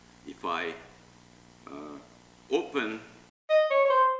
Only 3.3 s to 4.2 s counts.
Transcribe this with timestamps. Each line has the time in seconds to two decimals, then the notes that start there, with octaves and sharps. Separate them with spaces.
3.50 D#5
3.70 C#5
3.85 C#5
3.90 C5